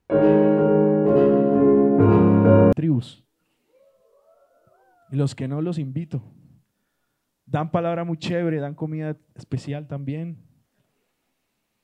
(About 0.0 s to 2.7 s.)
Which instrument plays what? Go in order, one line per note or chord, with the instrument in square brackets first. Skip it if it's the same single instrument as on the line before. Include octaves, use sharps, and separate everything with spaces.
[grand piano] D#3 G#3 D#4 A#4 C#5
D#3 G#3 D#4 A#4 C#5
C#3 G#3 C#4 F4
C#3 G#3 C#4 F4
G#2 F3 C#4 A#4 C#5
G#2 F3 C#4 A#4 C#5